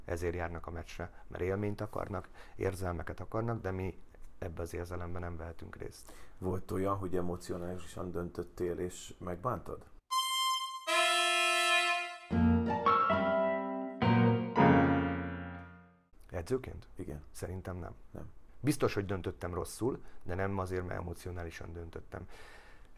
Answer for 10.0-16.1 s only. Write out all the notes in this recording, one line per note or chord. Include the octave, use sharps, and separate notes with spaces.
C6
F4 E5
F2 A#3
A#4 D5 A5
C5 C#6 E6 F6
G3 C4 E5 B5 F6
A#2 F#3 A#3 B3 A#4 C5
F2 C#3 A#3 B5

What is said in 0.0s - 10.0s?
Ezért járnak a meccsre, mert élményt akarnak, érzelmeket akarnak, de mi ebbe az érzelemben nem vehetünk részt. Volt olyan, hogy emocionálisan döntöttél és megbántad?